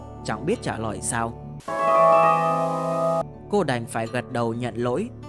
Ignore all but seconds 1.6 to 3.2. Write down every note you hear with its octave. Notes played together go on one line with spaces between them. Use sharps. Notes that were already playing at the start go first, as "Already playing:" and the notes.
E3 C#5
E5
E3 D#5
D5
E3 E5
D#5
C3
C3
E3
E3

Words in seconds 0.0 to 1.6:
Chẳng biết trả lời sao